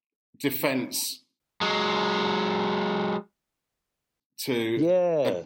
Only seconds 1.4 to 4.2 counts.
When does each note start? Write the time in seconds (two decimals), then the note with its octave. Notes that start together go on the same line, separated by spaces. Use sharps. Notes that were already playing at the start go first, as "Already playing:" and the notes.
1.61 F#3 G#3